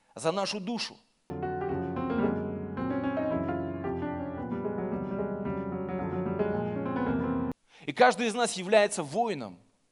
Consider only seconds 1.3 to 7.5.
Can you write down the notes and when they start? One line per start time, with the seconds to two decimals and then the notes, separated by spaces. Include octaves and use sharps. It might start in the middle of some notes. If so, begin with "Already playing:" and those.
Already playing: F2 D3 F#3 F4
1.43 F#4
1.61 G4
1.69 F#2 C#3 F3 F#4
1.96 C4
2.10 A#3
2.18 G3
2.23 F#2 D3 F#3 G#3
2.77 A#2 F#3 C4
2.90 C#4
3.04 C#4
3.17 D#4
3.30 F#2 C#3 E3 E4
3.48 F4
3.84 F2 C3 F3 G4
4.02 D4
4.20 C#4
4.37 A#2 F3 B3
4.52 G3
4.65 G#3
4.78 F#3
4.91 E2 C3 D#3 F#3 G3
5.11 G3
5.18 G#3
5.45 F2 C#3 F#3 G3
5.72 F#3
5.89 F#3
5.99 F#2 D3 F3 F#3
6.13 F#3
6.26 G3
6.39 G#3
6.53 A#2 F3
6.75 C#4
6.85 C4
6.96 B3
7.06 F2 C3 E3 A#3
7.20 B3
7.24 C4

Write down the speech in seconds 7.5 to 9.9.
И каждый из нас является воином.